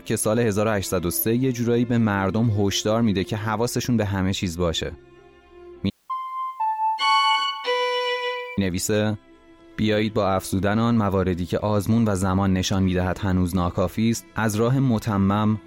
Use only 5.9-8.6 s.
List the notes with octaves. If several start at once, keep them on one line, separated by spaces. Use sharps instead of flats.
C6
A5
C#6 F#6
B4 D7